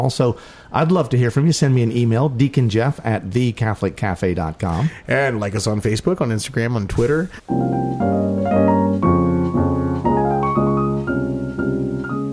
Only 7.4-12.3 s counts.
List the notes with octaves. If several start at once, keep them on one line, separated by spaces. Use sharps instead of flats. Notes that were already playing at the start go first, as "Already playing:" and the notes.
C2 C3 F3 A#3 C#4 G5
F5
G5
G2 G3 A#3 C#4 F5
D#5
C#5
F5
G2 G3 A#3 C#4 D#5
A#5
F2 C#3 F3 C#6
F2 C#3 F3
C#2 C#3 G#3 A#5
G#5
F5
G5
C#6
C#2 C#3 G#3 D#6
C#6
D#6
C#2 C3 G3 C#4 F6
C#2 C3 G3 C#4 F6
F6
C#3 G#3 C#4 D#6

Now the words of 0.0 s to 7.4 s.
Also, I'd love to hear from you. Send me an email, deaconjeff at thecatholiccafe.com. And like us on Facebook, on Instagram, on Twitter.